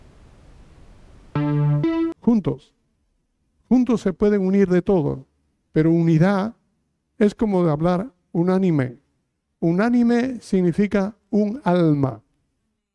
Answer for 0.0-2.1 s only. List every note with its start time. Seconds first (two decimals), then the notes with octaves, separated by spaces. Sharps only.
1.35 D3
1.83 E4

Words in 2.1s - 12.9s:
juntos. Juntos se pueden unir de todo, pero unidad es como de hablar unánime. Unánime significa un alma.